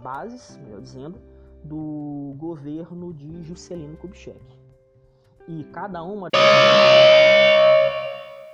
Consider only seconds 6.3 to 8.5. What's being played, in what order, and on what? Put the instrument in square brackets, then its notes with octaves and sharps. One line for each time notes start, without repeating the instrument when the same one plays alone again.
[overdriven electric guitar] C#5 D#5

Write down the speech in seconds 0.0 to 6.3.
bases, melhor dizendo, do governo de Juscelino Kubitschek. E cada uma